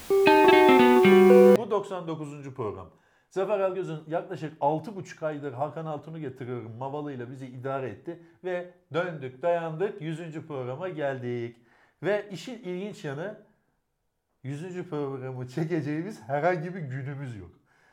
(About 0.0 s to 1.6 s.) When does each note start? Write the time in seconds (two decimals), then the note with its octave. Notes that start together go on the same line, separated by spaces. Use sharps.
0.10 G4
0.27 D#4 A5
0.44 E4 F#4
0.53 D#4
0.61 A5
0.69 C4
0.79 B3 F#4
0.96 F#4
1.05 G3
1.12 F#4
1.30 B4